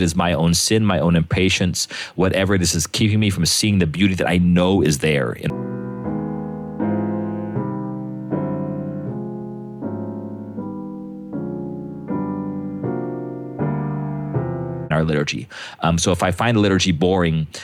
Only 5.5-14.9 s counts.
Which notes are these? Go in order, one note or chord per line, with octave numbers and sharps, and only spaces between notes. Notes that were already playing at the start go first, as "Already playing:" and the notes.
Already playing: C2 B2 G3 B3
D#2 D#3 G#3 B3
G#2 E3 G#3 C4 F4
C3 D#3 G3
F#2 D3 G3 C4 E4
C3 F3 G#3
G#2 F3 A3 C#4 F#4
D#3 G3 B3
F2 D3 F3 G#3 C#4
F#2 D3 G3 B3 D4
C3 F3 A#3 D4 F#4
D2 D3 G3 A#3 D4
E2 C3 F3